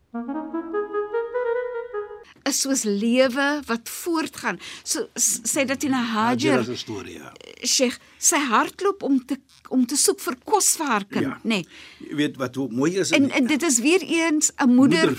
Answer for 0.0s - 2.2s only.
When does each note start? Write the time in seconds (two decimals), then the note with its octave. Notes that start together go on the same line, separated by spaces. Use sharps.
0.14 A#3
0.28 C#4
0.34 D#4
0.54 E4
0.74 G#4
0.94 G#4
1.14 A#4
1.34 B4
1.45 A#4
1.55 B4
1.74 A#4
1.94 G#4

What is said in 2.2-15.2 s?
is soos lewe wat voortgaan. So sê dit in 'n Hajar Dit is 'n storie, ja. Sheikh, sy hartloop om te om te soek vir kos vir haar kind, Ja. nê. Nee. Jy weet wat mooi is En, en dit is weer eens 'n moeder, Moeder.